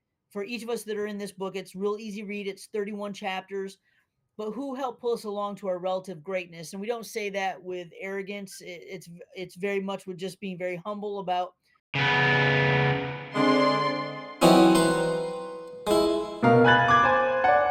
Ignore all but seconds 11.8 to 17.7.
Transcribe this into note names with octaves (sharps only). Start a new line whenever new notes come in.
C#3 B3
D3 G#3 C4 D4 D5 C6
E3 F#3 C4 C#4 D#4 E4
B4 A#5 C6
G#3 E4
B2 A#4 F5
G#5 B5 F#6 G#6 A6 F#7
D6 G#6
C5 G#5
D5 F#5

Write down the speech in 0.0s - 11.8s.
for each of us that are in this book. It's real easy read. It's 31 chapters, but who helped pull us along to our relative greatness? And we don't say that with arrogance. it's it's very much with just being very humble about